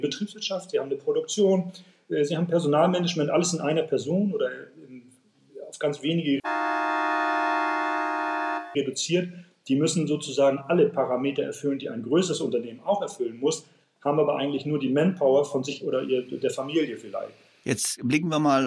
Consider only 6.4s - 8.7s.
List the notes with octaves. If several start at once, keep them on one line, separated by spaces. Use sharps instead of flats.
D#4 F4 F#4 G#5 A5